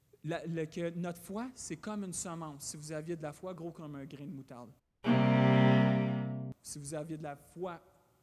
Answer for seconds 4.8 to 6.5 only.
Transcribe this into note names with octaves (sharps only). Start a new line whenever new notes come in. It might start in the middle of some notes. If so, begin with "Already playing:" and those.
C3 G3 A#3